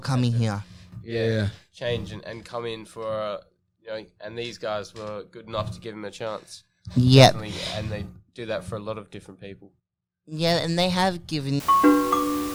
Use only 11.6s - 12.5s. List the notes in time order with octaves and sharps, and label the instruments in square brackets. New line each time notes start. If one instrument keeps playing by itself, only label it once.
[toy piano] C#6
D4 F#4 B4
D6